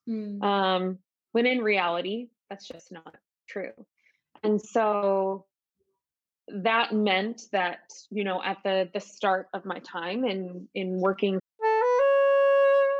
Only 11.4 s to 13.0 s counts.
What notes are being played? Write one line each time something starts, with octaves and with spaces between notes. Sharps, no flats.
A4
B4
C#5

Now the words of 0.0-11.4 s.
Mm. Um, when in reality, that's just not true. And so that meant that, you know, at the the start of my time in in working